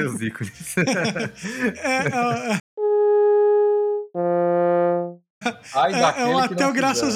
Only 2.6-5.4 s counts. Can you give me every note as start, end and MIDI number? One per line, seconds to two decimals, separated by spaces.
2.79 4.00 68
4.16 5.11 53